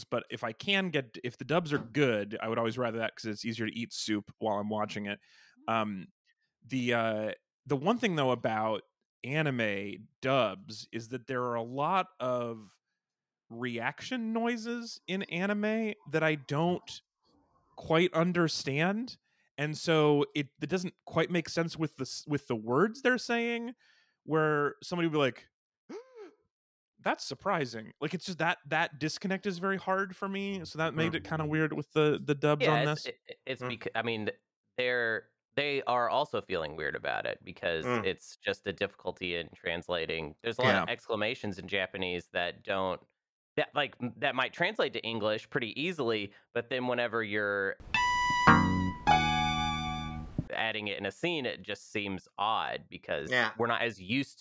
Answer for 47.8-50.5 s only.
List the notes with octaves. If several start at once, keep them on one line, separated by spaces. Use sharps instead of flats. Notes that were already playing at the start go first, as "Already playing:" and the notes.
A5 B5
F#2 D#3 A#3 C4
D#2 F#5 G#5 D6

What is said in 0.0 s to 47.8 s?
but if I can get if the dubs are good, I would always rather that because it's easier to eat soup while I'm watching it. Um, the uh, the one thing though about anime dubs is that there are a lot of reaction noises in anime that I don't quite understand and so it, it doesn't quite make sense with the with the words they're saying where somebody would be like that's surprising like it's just that that disconnect is very hard for me so that made it kind of weird with the the dubs Yeah, on it's, this it, it's Mm. because I mean they're they are also feeling weird about it because Mm. it's just a difficulty in translating. There's a lot of exclamations in Japanese that don't that like that might translate to English pretty easily, but then whenever you're